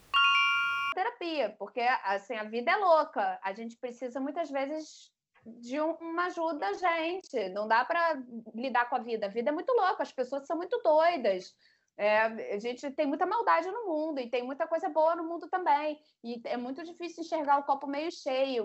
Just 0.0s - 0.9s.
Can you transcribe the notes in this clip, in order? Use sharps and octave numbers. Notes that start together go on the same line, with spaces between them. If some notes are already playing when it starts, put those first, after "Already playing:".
C#6 F6 F7
D#7
D7